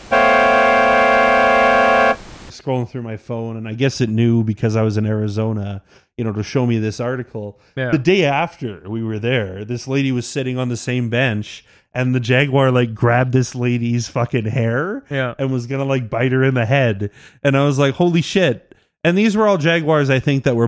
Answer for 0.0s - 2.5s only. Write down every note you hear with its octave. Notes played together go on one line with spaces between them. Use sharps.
A3 B3 C5 C#5 F5 G5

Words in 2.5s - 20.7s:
scrolling through my phone and i guess it knew because i was in arizona you know to show me this article Yeah. the day after we were there this lady was sitting on the same bench and the jaguar like grabbed this lady's fucking hair Yeah. and was gonna like bite her in the head and i was like holy shit and these were all jaguars i think that were